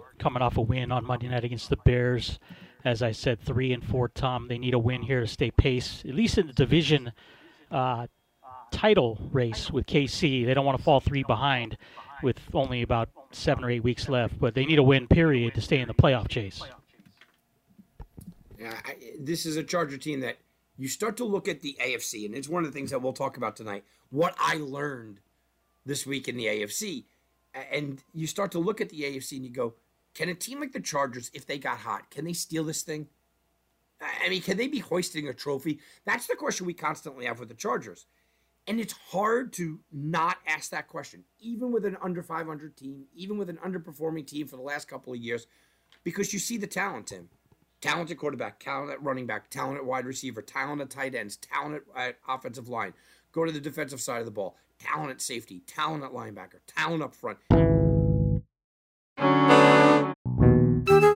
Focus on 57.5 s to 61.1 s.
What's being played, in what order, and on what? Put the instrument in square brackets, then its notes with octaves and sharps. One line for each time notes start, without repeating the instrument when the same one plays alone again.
[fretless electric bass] G#1 C#2 E3
[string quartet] D3 F#3 C#4
[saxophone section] A3 B3 D4
[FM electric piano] B1
A#1 D#2 B2
[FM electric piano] D#2 E6 [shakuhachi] G4
[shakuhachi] G#4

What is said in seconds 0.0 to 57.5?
coming off a win on Monday night against the Bears. As I said, three and four. Tom, they need a win here to stay pace, at least in the division. Uh, title race with KC. They don't want to fall three behind with only about seven or eight weeks left, but they need a win, period, to stay in the playoff chase. Yeah, I, this is a Charger team that you start to look at the AFC, and it's one of the things that we'll talk about tonight. What I learned this week in the AFC And you start to look at the AFC and you go, can a team like the Chargers, if they got hot, can they steal this thing? I mean, can they be hoisting a trophy? That's the question we constantly have with the Chargers. And it's hard to not ask that question, even with an under 500 team, even with an underperforming team for the last couple of years, because you see the talent, Tim. Talented quarterback, talented running back, talented wide receiver, talented tight ends, talented uh, offensive line. Go to the defensive side of the ball, talented safety, talented linebacker, talent up front.